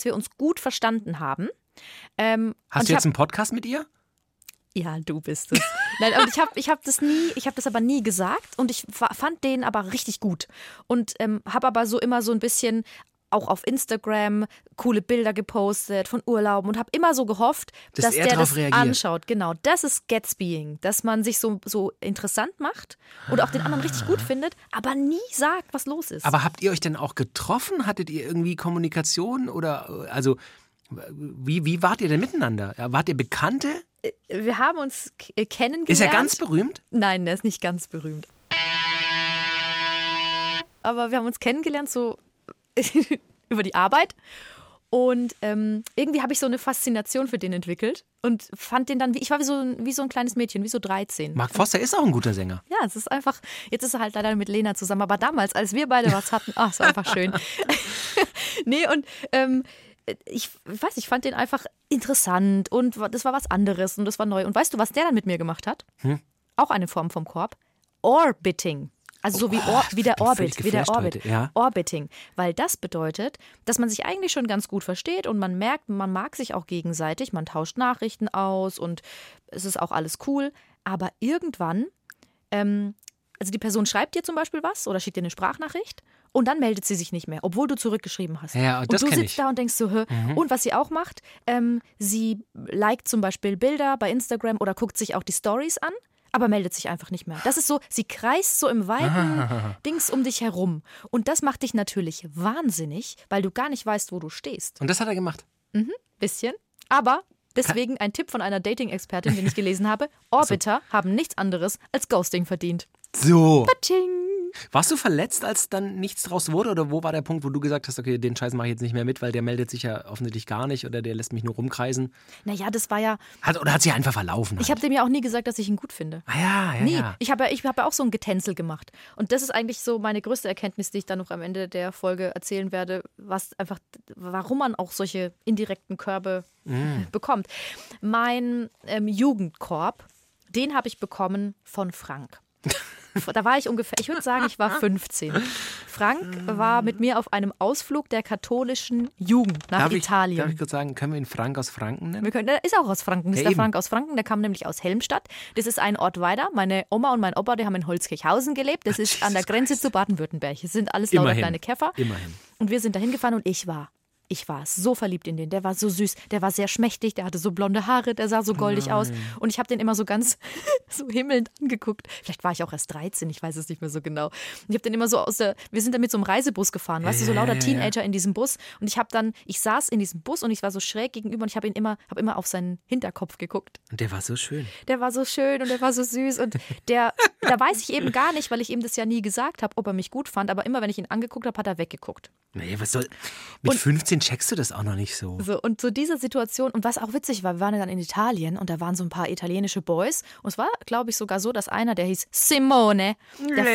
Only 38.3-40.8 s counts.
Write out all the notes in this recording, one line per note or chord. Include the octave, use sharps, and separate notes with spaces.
E4 B4